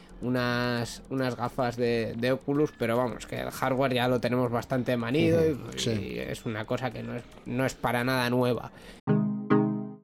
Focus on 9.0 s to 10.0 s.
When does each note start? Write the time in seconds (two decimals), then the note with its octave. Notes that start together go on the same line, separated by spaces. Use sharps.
9.07 C3 D#3 G#3
9.50 C3 D#3 G#3